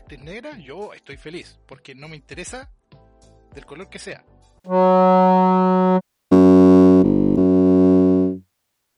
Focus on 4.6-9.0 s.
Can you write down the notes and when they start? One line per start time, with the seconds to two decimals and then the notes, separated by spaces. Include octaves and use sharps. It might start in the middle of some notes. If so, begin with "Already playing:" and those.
4.67 F#3
6.31 F#2
7.04 G1
7.37 F#2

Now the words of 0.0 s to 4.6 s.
actriz negra, yo estoy feliz, porque no me interesa del color que sea.